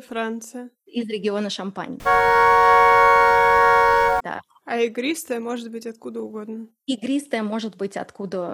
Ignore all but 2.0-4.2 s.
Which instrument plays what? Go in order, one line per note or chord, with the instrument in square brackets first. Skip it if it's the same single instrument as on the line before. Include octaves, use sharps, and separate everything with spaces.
[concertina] A#4 C#5 F#5 C#6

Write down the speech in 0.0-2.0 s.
Франция. Из региона Шампань,